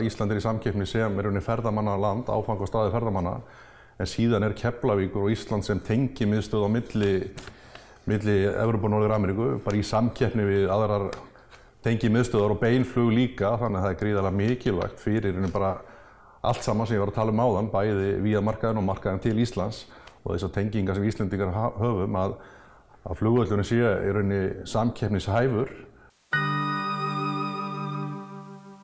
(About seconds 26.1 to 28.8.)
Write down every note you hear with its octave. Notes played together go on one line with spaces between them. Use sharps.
D3 G3 D#6 F#6 A#6